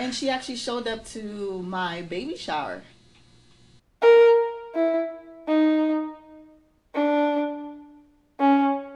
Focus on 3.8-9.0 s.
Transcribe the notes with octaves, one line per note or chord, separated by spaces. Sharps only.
A#4
E4
D#4
D4
C#4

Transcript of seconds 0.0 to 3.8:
And she actually showed up to my baby shower